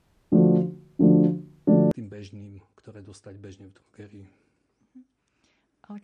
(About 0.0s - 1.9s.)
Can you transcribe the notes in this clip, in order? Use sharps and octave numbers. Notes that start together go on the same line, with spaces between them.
D3 F3 A3 D4 F#4
D3 F3 A3 D4 F#4
D3 F3 A3 D4 F#4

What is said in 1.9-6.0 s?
tým bežným, ktoré dostať bežne v drogerii. Ale